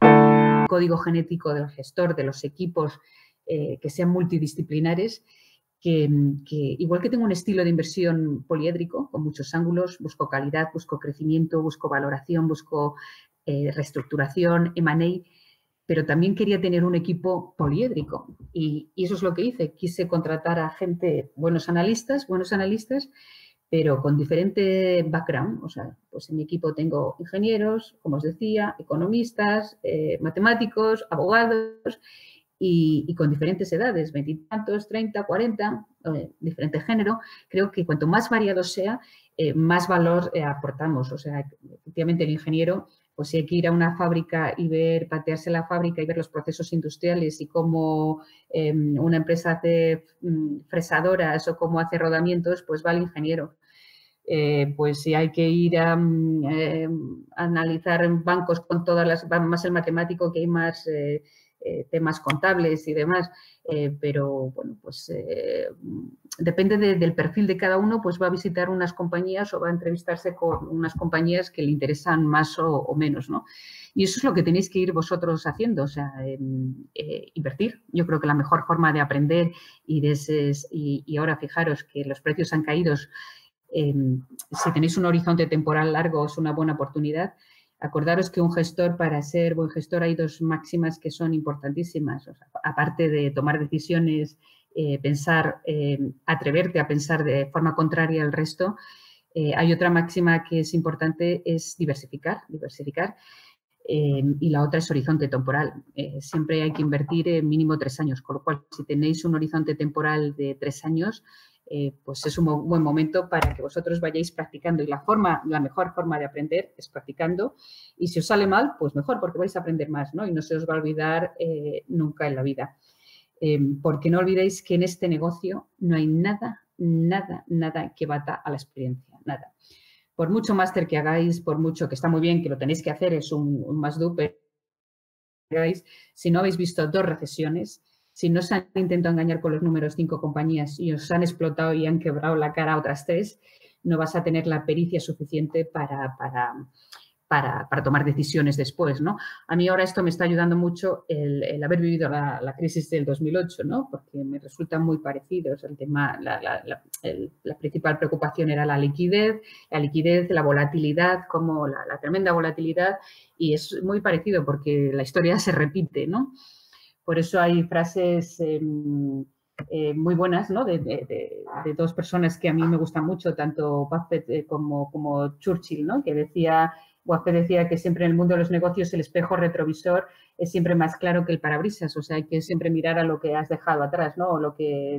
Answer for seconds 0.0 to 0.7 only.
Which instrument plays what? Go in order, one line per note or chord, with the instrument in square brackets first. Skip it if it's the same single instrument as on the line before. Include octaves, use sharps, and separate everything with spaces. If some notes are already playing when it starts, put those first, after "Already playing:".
[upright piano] D3 A3 E4 A4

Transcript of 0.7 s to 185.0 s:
código genético del gestor, de los equipos que sean multidisciplinares, que, igual que tengo un estilo de inversión poliédrico, con muchos ángulos, busco calidad, busco crecimiento, busco valoración, busco reestructuración, M&A, pero también quería tener un equipo poliédrico. Y, eso es lo que hice. Quise contratar a gente, buenos analistas, buenos analistas, pero con diferente background. O sea, pues en mi equipo tengo ingenieros, como os decía, economistas, eh, matemáticos, abogados y, con diferentes edades, veintitantos, treinta, cuarenta, eh, diferente género. Creo que cuanto más variado sea, eh, más valor aportamos. O sea, efectivamente el ingeniero pues si hay que ir a una fábrica y ver, patearse la fábrica y ver los procesos industriales y cómo em, una empresa hace mm, fresadoras o cómo hace rodamientos, pues va el ingeniero. Eh, pues si hay que ir a, mm, em, analizar bancos con todas las, más el matemático que hay más eh, eh, temas contables y demás, eh, pero bueno, pues eh, depende del perfil de cada uno, pues va a visitar unas compañías o va a entrevistarse con unas compañías que le interesan más o, menos, ¿no? Y eso es lo que tenéis que ir vosotros haciendo, o sea, invertir. Yo creo que la mejor forma de aprender y, de y, ahora fijaros que los precios han caído, si tenéis un horizonte temporal largo es una buena oportunidad, Acordaros que un gestor, para ser buen gestor, hay dos máximas que son importantísimas. aparte de tomar decisiones, eh, pensar, eh, atreverte a pensar de forma contraria al resto, eh, hay otra máxima que es importante, es diversificar, diversificar. y la otra es horizonte temporal. siempre hay que invertir en mínimo tres años, con lo cual, si tenéis un horizonte temporal de tres años, eh, pues es un buen momento para que vosotros vayáis practicando. Y la forma, la mejor forma de aprender es practicando. Y si os sale mal, pues mejor, porque vais a aprender más, ¿no? Y no se os va a olvidar eh, nunca en la vida. Eh, porque no olvidéis que en este negocio no hay nada, nada, nada que bata a la experiencia, nada. Por mucho máster que hagáis, por mucho que está muy bien, que lo tenéis que hacer, es un, un más dupe, si no habéis visto dos recesiones, si no se han intentado engañar con los números cinco compañías y os han explotado y han quebrado la cara a otras tres, no vas a tener la pericia suficiente para, para, tomar decisiones después, ¿no? A mí ahora esto me está ayudando mucho el, haber vivido la, crisis del 2008, ¿no? Porque me resulta muy parecido. el tema, la, principal preocupación era la liquidez, la liquidez, la volatilidad, como la, tremenda volatilidad, y es muy parecido porque la historia se repite, ¿no? Por eso hay frases... Em, eh, muy buenas, ¿no? De, dos personas que a mí me gustan mucho, tanto Buffett eh, como, Churchill, ¿no? Que decía Guape decía que siempre en el mundo de los negocios el espejo retrovisor es siempre más claro que el parabrisas, o sea, hay que siempre mirar a lo que has dejado atrás, ¿no? O lo que